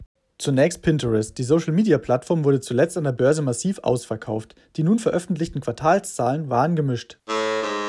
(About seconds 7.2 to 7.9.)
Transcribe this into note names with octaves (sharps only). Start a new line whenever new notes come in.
A2
G#2